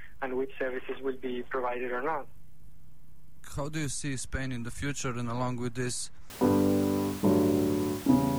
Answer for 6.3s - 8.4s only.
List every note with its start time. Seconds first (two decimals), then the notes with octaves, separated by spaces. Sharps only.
6.41 G2 D3 G3 B3
7.23 A1 G2 D3 F#3
8.06 E2 C#3 G3 C#4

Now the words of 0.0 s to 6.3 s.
and which services will be provided or not. How do you see Spain in the future, and along with this,